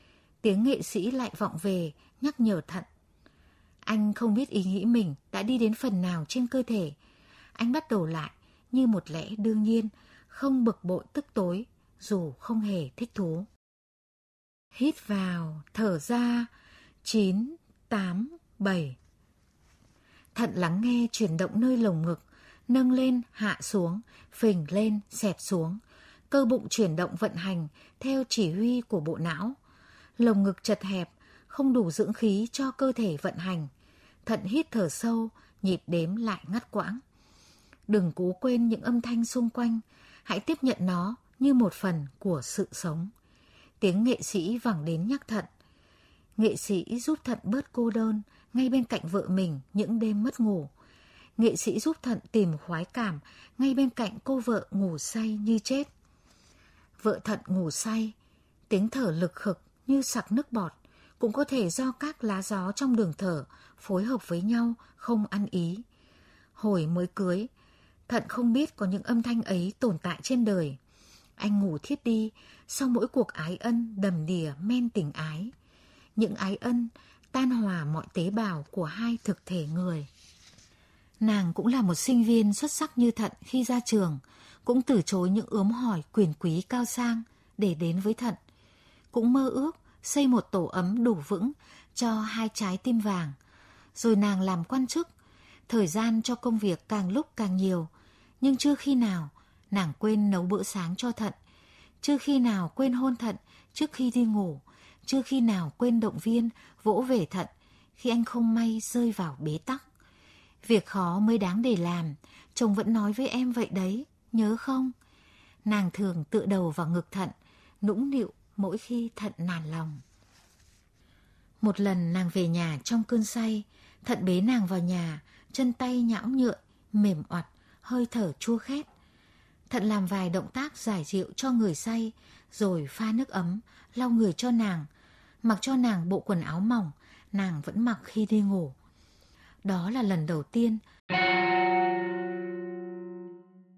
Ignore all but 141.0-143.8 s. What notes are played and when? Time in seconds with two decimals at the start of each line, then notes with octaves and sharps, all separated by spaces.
141.10 F#3 F4 F#5